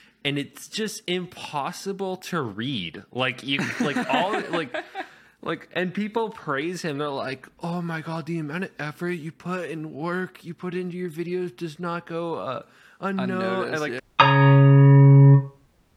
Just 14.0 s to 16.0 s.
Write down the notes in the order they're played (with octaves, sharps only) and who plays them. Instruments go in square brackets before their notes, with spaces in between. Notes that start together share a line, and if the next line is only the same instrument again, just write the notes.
[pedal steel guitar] C#3 C#5 A#5 D#6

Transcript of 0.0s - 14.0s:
and it's just impossible to read. Like you, like all like. Like and people praise him. They're like, "Oh my god, the amount of effort you put and work you put into your videos does not go uh, unknown." Unnoticed, And like yeah.